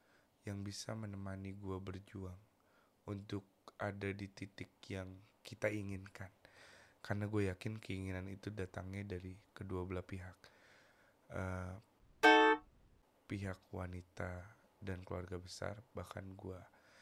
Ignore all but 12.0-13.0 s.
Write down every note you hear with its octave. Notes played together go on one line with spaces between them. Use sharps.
D#4 F#4 A4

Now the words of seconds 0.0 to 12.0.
yang bisa menemani gue berjuang untuk ada di titik yang kita inginkan. Karena gue yakin keinginan itu datangnya dari kedua belah pihak. Uh,